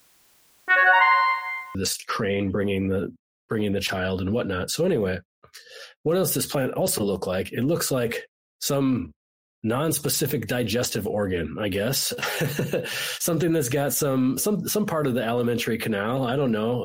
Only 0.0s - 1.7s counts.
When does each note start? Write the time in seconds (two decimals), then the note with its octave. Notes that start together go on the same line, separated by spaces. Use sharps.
0.69 F#4
0.77 C#5
0.85 F#5
0.92 A#5
1.00 C6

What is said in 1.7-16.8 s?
This crane bringing the bringing the child and whatnot. So anyway, what else does this plant also look like? It looks like some non-specific digestive organ, I guess. Something that's got some some some part of the alimentary canal. I don't know.